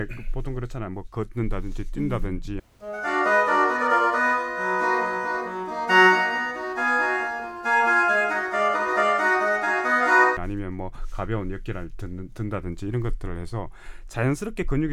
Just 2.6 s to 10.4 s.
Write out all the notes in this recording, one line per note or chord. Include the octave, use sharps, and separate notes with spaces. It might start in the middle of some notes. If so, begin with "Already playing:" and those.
G#3
F#5
D4 F#4 D5 F5
G#3 B4 D#5
D4 F#4 A#4 D5
B3 B4 D#5
A#4 D5
F4 A#4 D5
A#4 D5
B3 B4 D#5
F4
F#3
A#3 D#4 F#4
F#3
A#3 D#4 F#4
F#3
A#3 D#4
F#3 F#5 A#5
A#3 D#4
B3
D#4 F#4
B3 F5 G#5
D#4 F#4
A#3
F4
A#3 F5 G#5
F4 F5 G#5
G#3 F5 G#5
D#4 F#4 D#5 F#5
G#3 D5 F5
D#4 F#4 B4 D#5
D#5
G#3 D5 F5
D#4 F#4 D#5 F#5
G#3 D#5 F#5
D#4 F#4 F5 G#5
B3 D#5 F#5
F5
D#4 F#4 B4 D#5